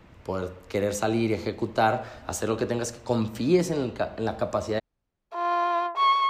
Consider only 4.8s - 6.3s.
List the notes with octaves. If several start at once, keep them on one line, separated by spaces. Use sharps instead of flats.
F4
C#6